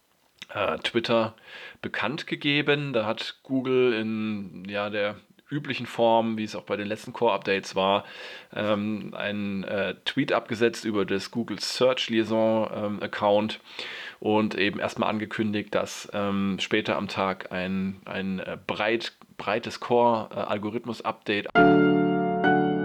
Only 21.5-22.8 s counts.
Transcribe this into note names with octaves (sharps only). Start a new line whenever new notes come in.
D3 F#3 A3 F5 F6
D3 F#3 A3 F#5 F#6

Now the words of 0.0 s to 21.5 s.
äh, Twitter bekannt gegeben. Da hat Google in ja, der üblichen Form, wie es auch bei den letzten Core-Updates war, ähm, einen äh, Tweet abgesetzt über das Google Search Liaison ähm, Account und eben erstmal angekündigt, dass ähm, später am Tag ein, ein äh, breit, breites Core-Algorithmus-Update